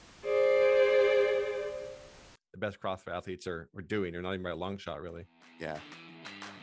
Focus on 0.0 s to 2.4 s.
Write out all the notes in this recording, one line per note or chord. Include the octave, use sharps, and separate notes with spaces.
G#4 C5 D5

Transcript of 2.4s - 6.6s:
the best CrossFit athletes are, are doing, or not even by a long shot, really. Yeah.